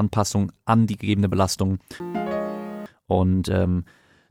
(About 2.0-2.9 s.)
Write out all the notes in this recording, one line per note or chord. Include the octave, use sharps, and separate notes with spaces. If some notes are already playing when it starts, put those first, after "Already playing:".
Already playing: F3
G#3 F5
C#5
D#5